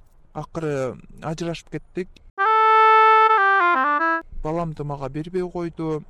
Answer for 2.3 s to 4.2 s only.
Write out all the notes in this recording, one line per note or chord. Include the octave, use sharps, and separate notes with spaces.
G4
A4
A4
G4
F4
C4
D4
E4